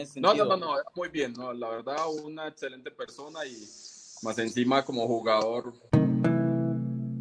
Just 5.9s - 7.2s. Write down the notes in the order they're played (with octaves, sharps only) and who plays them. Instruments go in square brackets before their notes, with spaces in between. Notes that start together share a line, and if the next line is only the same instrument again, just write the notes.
[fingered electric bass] C3 F#3 A3 C4 [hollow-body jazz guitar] D#3
[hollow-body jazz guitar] E3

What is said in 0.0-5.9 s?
ese sentido? No, no, no, no muy bien, no, la verdad, una excelente persona y más encima como jugador,